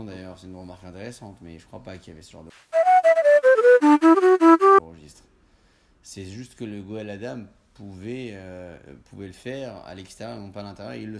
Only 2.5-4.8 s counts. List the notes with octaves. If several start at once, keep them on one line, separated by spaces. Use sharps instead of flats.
E5
F#5
E5
E5
D5
C5
A4
B4
D4
E4
G4
F#4
E4
G4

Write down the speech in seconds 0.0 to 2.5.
d'ailleurs, c'est une remarque intéressante, mais je crois pas qu'il y avait ce genre de